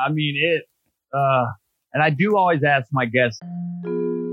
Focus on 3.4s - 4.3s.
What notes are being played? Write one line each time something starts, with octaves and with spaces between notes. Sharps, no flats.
F3
B3 F4 G#4